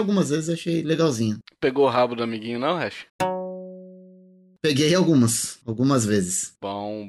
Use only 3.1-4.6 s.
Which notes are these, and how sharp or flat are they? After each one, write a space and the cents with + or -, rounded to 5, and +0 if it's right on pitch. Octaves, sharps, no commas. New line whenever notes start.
F#3 +0